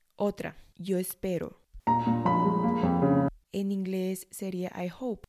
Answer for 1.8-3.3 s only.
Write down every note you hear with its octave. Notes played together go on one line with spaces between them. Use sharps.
A#2 A#5
A#2
F3 B5
G#3
A#3
F2
C#3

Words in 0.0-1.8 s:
Otra, yo espero.